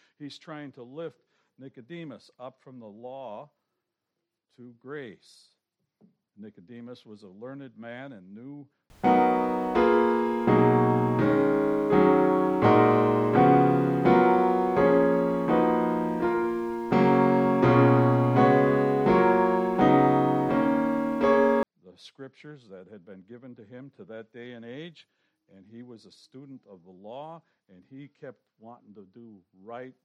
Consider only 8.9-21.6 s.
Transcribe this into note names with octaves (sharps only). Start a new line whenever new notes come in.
F#3 B3 D#4 F#4 A#4
A#3 F4 G#4 B4
B2 F#3 A#3 D#4 G#4
D#3 G#3 C#4
D#3 F#3 C#4 G#4
A#2 G#3 D#4 F#4 A#4
C#3 F3 B3 F#4
F#3 B3 F4 A#4
F3 A#3 C#4 G#4 C#5
F3 A#3 D#4 F#4 B4
A#3 F4 A#4
C#3 F#3 A#3 C#4
B2 A#3 C#4 F4 G#4
C#3 G#3 B3 F#4 C#5
F#3 A#3 F4 A#4 C#5
C#3 F#3 B3 D#4
D#3 A#3 C#4
A#3 C#4 G#4 C#5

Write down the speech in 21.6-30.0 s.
the scriptures that had been given to him to that day and age, and he was a student of the law, and he kept wanting to do right